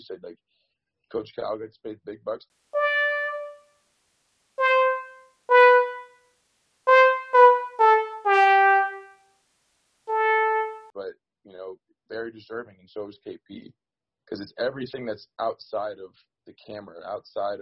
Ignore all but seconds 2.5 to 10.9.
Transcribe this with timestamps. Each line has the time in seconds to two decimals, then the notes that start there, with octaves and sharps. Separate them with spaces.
2.75 D5
4.58 C5
5.50 B4
6.87 C5
7.34 B4
7.79 A4
8.25 G4
10.09 A4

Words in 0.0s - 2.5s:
said, like Coach Cal gets paid big bucks,